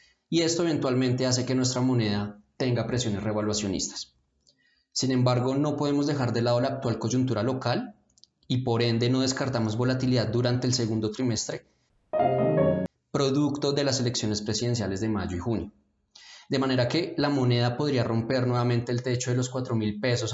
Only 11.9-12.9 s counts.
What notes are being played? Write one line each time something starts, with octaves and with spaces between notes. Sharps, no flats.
D#5
C3 F5
D#3 A3 D#5
F#2 C#5